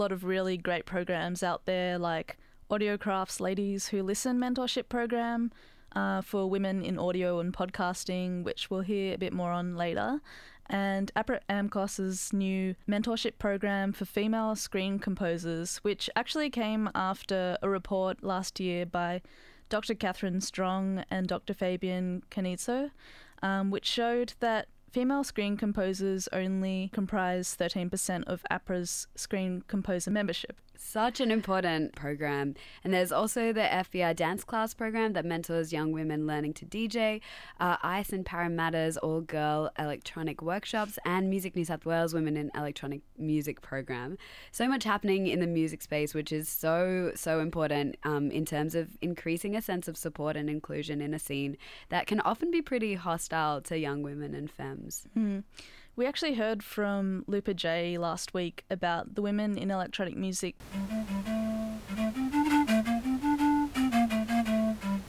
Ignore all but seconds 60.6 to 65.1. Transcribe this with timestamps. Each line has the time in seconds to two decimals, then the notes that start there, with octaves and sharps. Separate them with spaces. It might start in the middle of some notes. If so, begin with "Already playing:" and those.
60.72 G3
60.89 A3
61.07 G3
61.25 A3
61.88 G3
61.96 A3
62.15 C4
62.32 D4
62.45 D#4
62.49 D4
62.67 A3
62.85 A#3
63.03 C4
63.21 D4
63.38 D4
63.75 C4
63.92 A#3
64.10 A3
64.28 A#3
64.46 A3
64.82 G3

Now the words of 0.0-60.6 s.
lot of really great programs out there, like Audiocraft's Ladies Who Listen mentorship program uh, for women in audio and podcasting, which we'll hear a bit more on later. And APRA AMCOS's new mentorship program for female screen composers, which actually came after a report last year by Dr. Catherine Strong and Dr. Fabian Cannizzo, um, which showed that female screen composers only comprise 13% of APRA's screen composer membership. Such an important program. And there's also the FBI dance class program that mentors young women learning to DJ, uh, ICE and Parramatta's all girl electronic workshops, and Music New South Wales Women in Electronic Music program. So much happening in the music space, which is so, so important um, in terms of increasing a sense of support and inclusion in a scene that can often be pretty hostile to young women and femmes. Hmm. We actually heard from Lupa J last week about the Women in Electronic Music